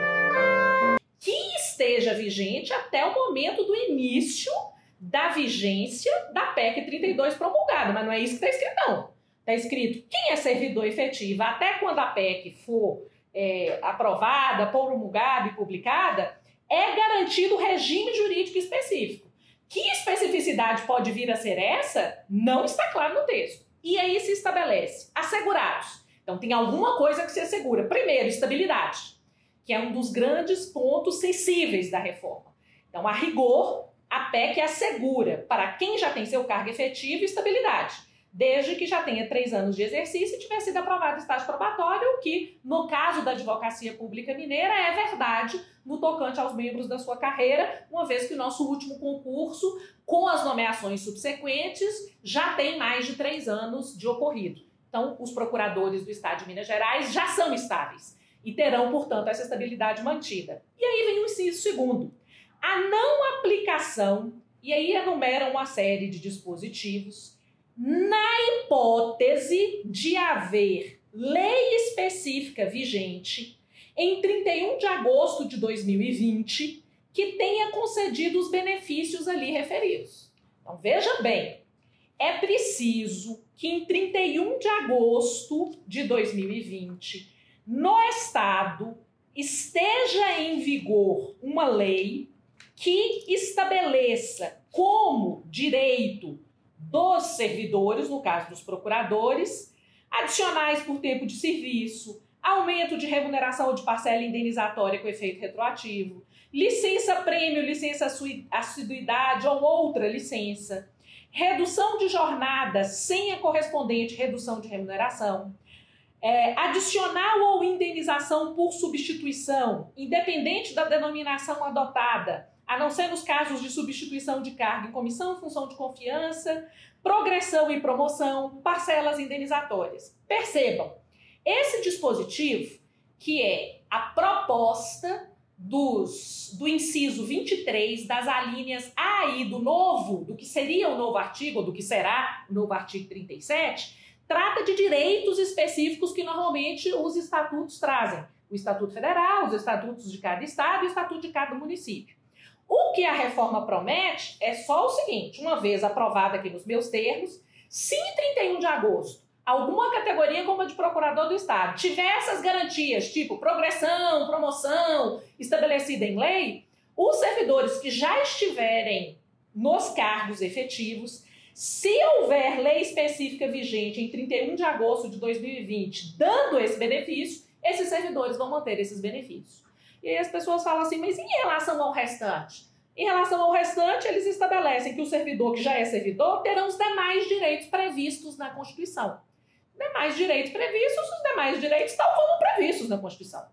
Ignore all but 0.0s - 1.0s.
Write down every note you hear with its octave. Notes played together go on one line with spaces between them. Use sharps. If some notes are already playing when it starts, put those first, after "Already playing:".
Already playing: G2 D3 F3 D5
D5
A2 E3 G3 C5
A2 G3 A#3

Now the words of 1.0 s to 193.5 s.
que esteja vigente até o momento do início da vigência da PEC 32 promulgada, mas não é isso que está escrito, não. Está escrito quem é servidor efetivo até quando a PEC for é, aprovada, promulgada e publicada, é garantido regime jurídico específico. Que especificidade pode vir a ser essa? Não está claro no texto. E aí se estabelece assegurados. Então tem alguma coisa que se assegura. Primeiro, estabilidade, que é um dos grandes pontos sensíveis da reforma. Então, a rigor, a PEC assegura para quem já tem seu cargo efetivo estabilidade desde que já tenha três anos de exercício e tiver sido aprovado estágio probatório, o que, no caso da advocacia pública mineira, é verdade no tocante aos membros da sua carreira, uma vez que o nosso último concurso, com as nomeações subsequentes, já tem mais de três anos de ocorrido. Então, os procuradores do Estado de Minas Gerais já são estáveis e terão, portanto, essa estabilidade mantida. E aí vem o inciso segundo. A não aplicação, e aí enumera uma série de dispositivos na hipótese de haver lei específica vigente em 31 de agosto de 2020 que tenha concedido os benefícios ali referidos. Então veja bem, é preciso que em 31 de agosto de 2020 no estado esteja em vigor uma lei que estabeleça como direito dos servidores, no caso dos procuradores, adicionais por tempo de serviço, aumento de remuneração ou de parcela indenizatória com efeito retroativo, licença prêmio, licença assiduidade ou outra licença, redução de jornada sem a correspondente redução de remuneração, é, adicional ou indenização por substituição, independente da denominação adotada, a não ser nos casos de substituição de cargo em comissão, função de confiança, progressão e promoção, parcelas indenizatórias. Percebam, esse dispositivo, que é a proposta dos, do inciso 23 das alíneas A e do novo, do que seria o novo artigo, ou do que será o novo artigo 37, trata de direitos específicos que normalmente os estatutos trazem. O Estatuto Federal, os estatutos de cada estado e o Estatuto de cada município. O que a reforma promete é só o seguinte: uma vez aprovada aqui nos meus termos, se em 31 de agosto alguma categoria como a de procurador do Estado tiver essas garantias, tipo progressão, promoção, estabelecida em lei, os servidores que já estiverem nos cargos efetivos Se houver lei específica vigente em 31 de agosto de 2020 dando esse benefício, esses servidores vão manter esses benefícios. E aí as pessoas falam assim, mas em relação ao restante? Em relação ao restante, eles estabelecem que o servidor que já é servidor terá os demais direitos previstos na Constituição demais direitos previstos, os demais direitos tal como previstos na Constituição.